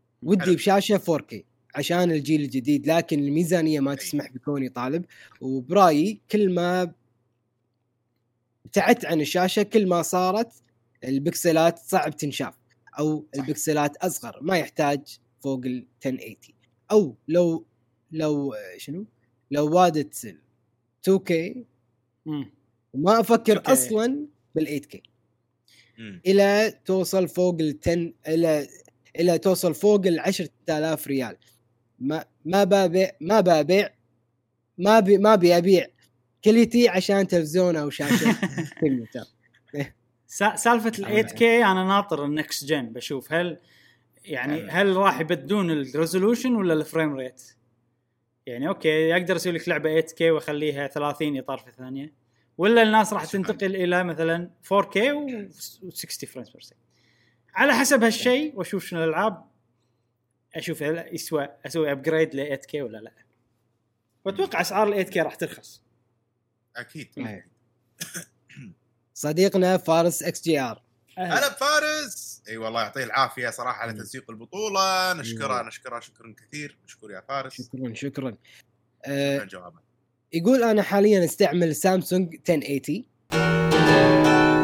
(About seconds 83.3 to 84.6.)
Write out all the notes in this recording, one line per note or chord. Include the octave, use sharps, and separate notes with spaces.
E2 F#4 A#4
D#3 F3 G#3 A3 G4 B4
B2 G#3 D#4 G#4 C#5 A5
F#4 A4 G5 A5